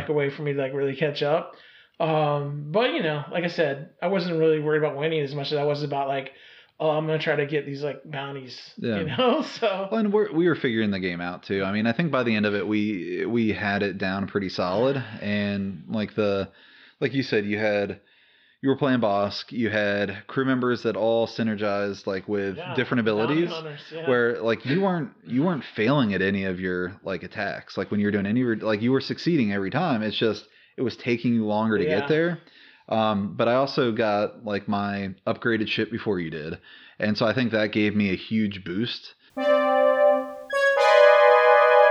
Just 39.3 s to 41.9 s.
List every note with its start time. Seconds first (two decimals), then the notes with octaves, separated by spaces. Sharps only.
39.36 C4 D5
40.50 C#5 G#6
40.76 B4 D5 D#5 G#5 C6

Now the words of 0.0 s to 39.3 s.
like a way for me to like really catch up. Um, but you know, like I said, I wasn't really worried about winning as much as I was about like, oh, I'm gonna try to get these like bounties. Yeah. You know, so Well, and we're, we were figuring the game out too. I mean, I think by the end of it, we we had it down pretty solid, and like the like you said, you had you were playing Bossk, you had crew members that all synergized like with yeah, different abilities. hunters, yeah. Where like you weren't you weren't failing at any of your like attacks. Like when you were doing any like you were succeeding every time. It's just it was taking you longer to Yeah. get there. Um, but I also got like my upgraded ship before you did, and so I think that gave me a huge boost